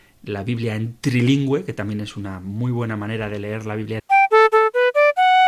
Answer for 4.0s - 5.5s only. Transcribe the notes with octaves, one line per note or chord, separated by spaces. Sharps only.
G5
A4
A4
B4
D5
F#5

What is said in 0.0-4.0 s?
la Biblia en trilingüe, que también es una muy buena manera de leer la Biblia